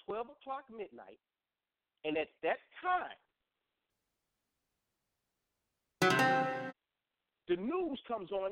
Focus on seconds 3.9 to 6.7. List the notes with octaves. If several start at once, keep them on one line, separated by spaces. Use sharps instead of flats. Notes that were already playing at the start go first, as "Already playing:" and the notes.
F#3
C3
C4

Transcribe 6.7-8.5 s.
the news comes on